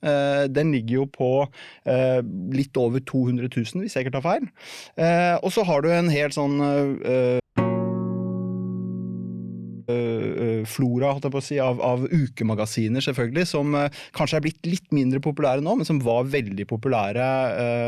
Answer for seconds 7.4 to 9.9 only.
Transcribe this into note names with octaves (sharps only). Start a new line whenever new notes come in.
A#2 F#3 C#4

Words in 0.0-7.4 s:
Eh, den ligger jo på eh, litt over 200 000, hvis jeg ikke tar feil. Eh, og så har du en helt sånn